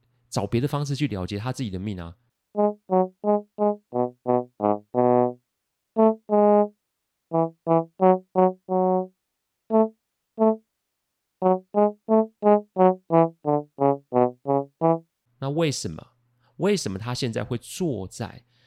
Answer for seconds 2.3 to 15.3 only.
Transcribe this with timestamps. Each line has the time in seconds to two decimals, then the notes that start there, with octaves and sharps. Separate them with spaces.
2.57 G#3
2.91 F#3
3.25 G#3
3.59 G#3
3.93 B2
4.27 B2
4.61 G#2
4.95 B2
5.98 A3
6.31 G#3
7.33 E3
7.67 E3
8.01 F#3
8.36 F#3
8.70 F#3
9.71 A3
10.39 A3
11.42 F#3
11.75 G#3
12.09 A3
12.44 G#3
12.78 F#3
13.12 E3
13.46 D3
13.80 C#3
14.13 B2
14.48 C#3
14.82 E3